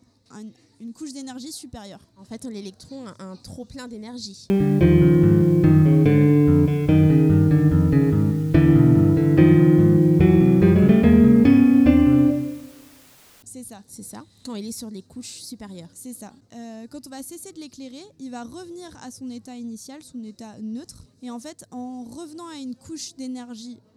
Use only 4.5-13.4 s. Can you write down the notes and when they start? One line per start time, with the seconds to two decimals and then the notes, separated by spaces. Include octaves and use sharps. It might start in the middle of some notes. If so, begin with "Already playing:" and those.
Already playing: G3
4.60 D3
4.81 E2 D#3 F3
5.02 C#3
5.23 G#2
5.64 F#2 D#3
5.86 C#3
6.06 G#2 D3
6.48 F2
6.68 D3
6.88 F#2 D#3
7.10 C#3
7.30 G2
7.51 D3
7.72 F2
7.93 C#3
8.13 G#2
8.54 E2 D3 E3
8.76 B2
8.95 G2
9.17 D3
9.37 F#2 D#3 F3
9.58 C#3
9.79 G#2
10.19 F2 E3 F#3
10.40 C3
10.61 F#2 F3 G3
10.76 F#3 G#3
10.82 C#3
10.89 G3 A3
11.03 E2 G#3 A#3
11.24 C#3
11.44 G#2 B3 C#4
11.85 E2 C4 D4
12.06 C3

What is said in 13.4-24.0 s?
C'est ça. C'est ça Quand il est sur les couches supérieures. C'est ça. Euh, quand on va cesser de l'éclairer, il va revenir à son état initial, son état neutre. Et en fait, en revenant à une couche d'énergie